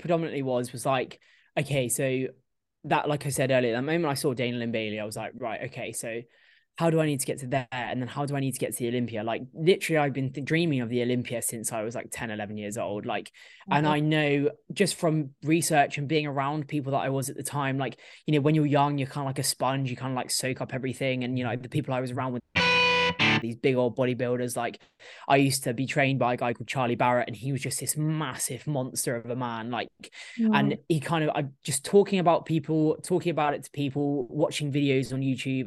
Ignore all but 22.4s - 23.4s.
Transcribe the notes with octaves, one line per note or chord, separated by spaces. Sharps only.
F2 B4
A2 D3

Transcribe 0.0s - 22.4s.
predominantly was was like, okay, so that, like I said earlier, that moment I saw Dana Lynn Bailey, I was like, right, okay, so how do I need to get to there? And then how do I need to get to the Olympia? Like literally, I've been th- dreaming of the Olympia since I was like 10, 11 years old. Like, mm-hmm. and I know just from research and being around people that I was at the time, like, you know, when you're young, you're kind of like a sponge, you kind of like soak up everything. And, you know, the people I was around with